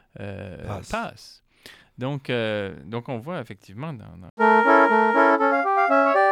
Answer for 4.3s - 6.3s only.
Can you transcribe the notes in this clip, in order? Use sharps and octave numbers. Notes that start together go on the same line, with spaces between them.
A3 A#4
C#4 E4 A4
A3
C#4 E4 A4
C#4 A4
F5
G4
F5
C#4 E5
C#5
G4 D5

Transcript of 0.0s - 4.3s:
passe. Donc, euh, donc on voit effectivement dans,